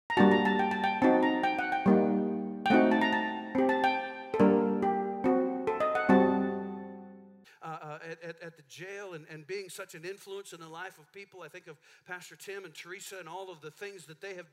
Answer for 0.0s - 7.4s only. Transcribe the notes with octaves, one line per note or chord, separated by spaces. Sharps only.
A#5
G3 A#3 D4 F#4 A5
A#5
A5
G5
A5
G5
C4 D#4 F#4 A5
A#5
G5
F#5
G5
G3 A#3 D#4
G5
A3 C4 D#4 F#4 F#5
A5
A#5
A5
C4 G4
A5
G5
A4
G3 A#3 D4 A#4
G4
C4 F#4
A4
D#5
F#5
G3 C4 F#4 A5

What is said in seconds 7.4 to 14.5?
uh, uh, at, at, at, the jail and, and being such an influence in the life of people. I think of Pastor Tim and Teresa and all of the things that they have